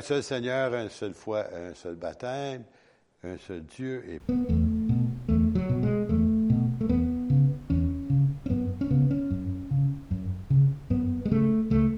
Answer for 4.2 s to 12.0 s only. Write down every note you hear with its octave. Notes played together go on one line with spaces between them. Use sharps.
B3
E2 A3
B2
E2 A3
F#3
B2
G#3
E2 A3
B2
A3
E2 B3
C#3
E2 C#4
C#3
C#4
F#2 B3
C#4
C#3 B3
C#4
F#2
C#3
F#2
C#3
F#2 B3
G#3
C#3 A3
C#2 A3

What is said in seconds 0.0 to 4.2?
seul Seigneur, un seul foi, un seul baptême, un seul Dieu et